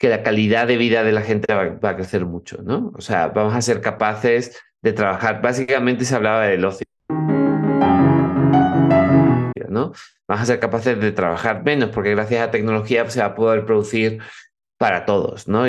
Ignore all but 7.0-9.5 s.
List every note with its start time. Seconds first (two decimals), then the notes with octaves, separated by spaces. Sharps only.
7.10 D#3
7.28 G#3 C#4
7.46 D#3
7.63 G#3 C#4
7.81 F#2 G5
7.99 C#3 E3
8.18 F#2
8.36 C#3 E3
8.53 F#2 F#5
8.72 C#3 E3
8.90 F#2 E5
9.08 C#3 E3
9.25 B2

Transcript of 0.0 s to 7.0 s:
que la calidad de vida de la gente va, va a crecer mucho, ¿no? O sea, vamos a ser capaces de trabajar, básicamente se hablaba del ocio,